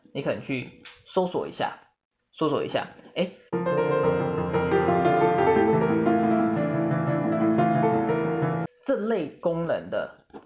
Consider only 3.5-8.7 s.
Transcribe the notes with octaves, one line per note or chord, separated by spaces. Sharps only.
F3 A#4
C5
D3
A#4
D3
C5
F2 A#4
F2
F2
F2 A#4
F3 G4
F2 F4
D3 F4
F3 A4
F2 G4
A4
A2 G4
A4
E3
A#4
A2
A2 F4
A2
E4
A2
E3 D4
E3
E3
E3 D4
A2
E4
A2
E3 F4
E3
A4
E2
E3 A#4
E3
E3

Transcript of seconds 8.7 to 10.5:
这类功能的